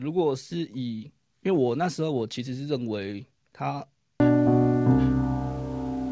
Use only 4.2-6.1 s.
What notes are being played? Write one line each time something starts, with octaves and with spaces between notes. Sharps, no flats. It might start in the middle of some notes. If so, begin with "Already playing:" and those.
Already playing: B2 D4
B2
C2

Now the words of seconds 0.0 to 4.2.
如果是以因为我那时候我其实是认为他